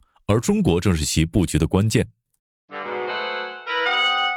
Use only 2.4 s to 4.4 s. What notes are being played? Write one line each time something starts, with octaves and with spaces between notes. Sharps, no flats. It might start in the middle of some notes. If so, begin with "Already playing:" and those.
G2 D3
G#2 B2
F#3 A3 G#4 B4 C5 F#5
E4 A#4 B4
C4 G4 D#5 F#5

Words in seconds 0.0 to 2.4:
而中国正是其布局的关键。